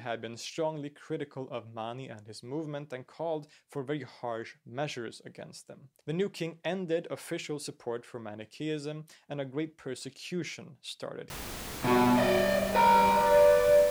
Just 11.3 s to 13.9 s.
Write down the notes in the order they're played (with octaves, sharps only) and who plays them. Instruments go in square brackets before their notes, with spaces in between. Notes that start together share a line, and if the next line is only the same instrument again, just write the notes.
[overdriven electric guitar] B2 F#4 [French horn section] G3
[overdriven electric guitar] D5 D#5
B4 A#5
[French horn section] D5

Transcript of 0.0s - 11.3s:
had been strongly critical of Mani and his movement and called for very harsh measures against them. The new king ended official support for Manichaeism, and a great persecution started